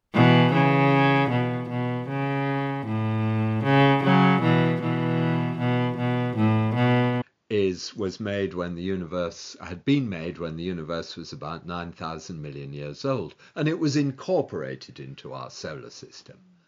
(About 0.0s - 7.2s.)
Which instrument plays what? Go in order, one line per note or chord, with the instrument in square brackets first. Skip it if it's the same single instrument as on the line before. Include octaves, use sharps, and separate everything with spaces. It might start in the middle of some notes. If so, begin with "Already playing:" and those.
[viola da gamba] B2 E3
C#3
B2
B2
C#3
A2
C#3
C#3 F#3
B2 E3
B2 E3
B2
B2
A2
B2